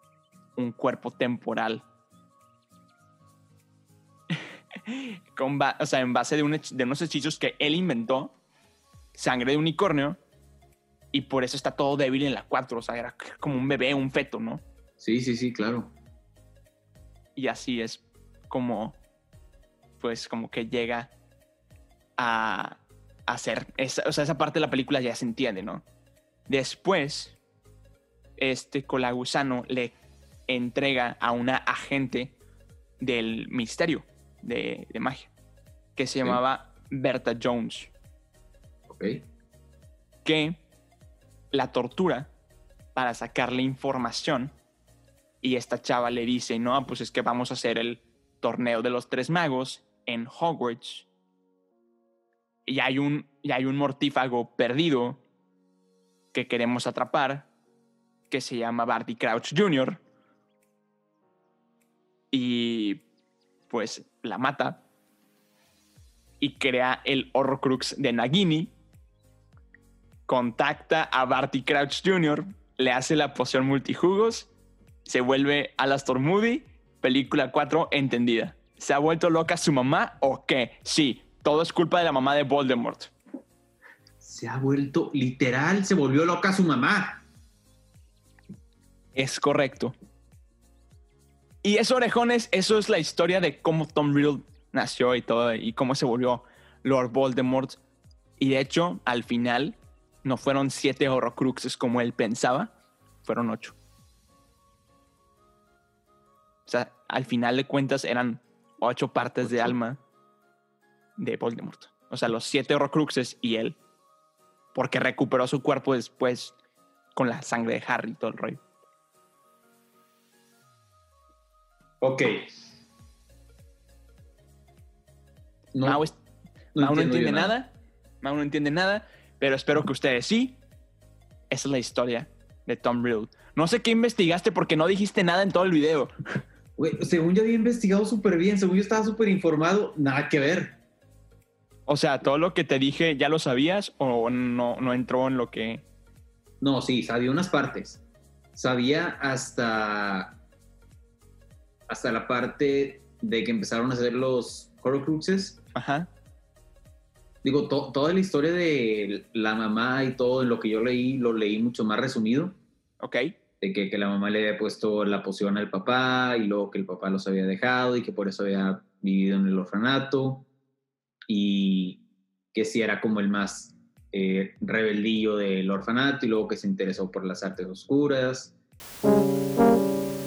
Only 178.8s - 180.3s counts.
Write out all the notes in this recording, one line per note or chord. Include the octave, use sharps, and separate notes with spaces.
C#3 G3 G#3 C#4
C#3 G3 A#3 C#4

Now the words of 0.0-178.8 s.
un cuerpo temporal. Con o sea, en base de, un hech- de unos hechizos que él inventó, sangre de unicornio, y por eso está todo débil en la 4. O sea, era como un bebé, un feto, ¿no? Sí, sí, sí, claro. y así es como pues como que llega a hacer esa, o sea, esa parte de la película ya se entiende, ¿no? Después este colagusano le entrega a una agente del misterio de, de magia que se llamaba Berta Jones Ok. que la tortura para sacarle información y esta chava le dice, no, pues es que vamos a hacer el torneo de los tres magos en Hogwarts y hay un, y hay un mortífago perdido que queremos atrapar que se llama Barty Crouch Jr. y pues la mata y crea el Horrocrux de Nagini contacta a Barty Crouch Jr., le hace la poción multijugos, se vuelve Alastor Moody, película 4 entendida. ¿Se ha vuelto loca su mamá o qué? Sí, todo es culpa de la mamá de Voldemort. Se ha vuelto, literal, se volvió loca su mamá. Es correcto. Y eso, orejones, eso es la historia de cómo Tom Riddle nació y todo, y cómo se volvió Lord Voldemort. Y de hecho, al final, no fueron siete Horrocruxes como él pensaba, fueron ocho. O sea, al final de cuentas eran ocho partes de alma de Voldemort. O sea, los siete Horrocruxes y él. Porque recuperó su cuerpo después con la sangre de Harry y todo el rollo. Ok. No, Mau, es- no Mau entiende nada. Mau no entiende nada, pero espero que ustedes sí. Esa es la historia de Tom Riddle. No sé qué investigaste porque no dijiste nada en todo el video. Según yo había investigado súper bien, según yo estaba súper informado, nada que ver. O sea, todo lo que te dije ya lo sabías o no, no entró en lo que... No, sí, sabía unas partes. Sabía hasta hasta la parte de que empezaron a hacer los Horcruxes. Ajá. Digo, to- toda la historia de la mamá y todo en lo que yo leí, lo leí mucho más resumido. Ok. De que, que la mamá le había puesto la poción al papá y luego que el papá los había dejado y que por eso había vivido en el orfanato. Y que sí era como el más eh, rebeldillo del orfanato y luego que se interesó por las artes oscuras